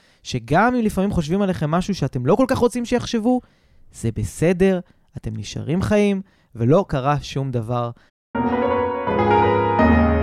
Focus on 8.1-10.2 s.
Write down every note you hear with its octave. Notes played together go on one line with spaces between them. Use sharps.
B2 A#3 C#4 A#4
B4
C#5
B4
G#2 F3 G#3 C#4 B4
G#4
A#4
B4
D#2 C#3 G#3 C#4 D#5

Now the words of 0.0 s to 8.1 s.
שגם אם לפעמים חושבים עליכם משהו שאתם לא כל כך רוצים שיחשבו, זה בסדר, אתם נשארים חיים, ולא קרה שום דבר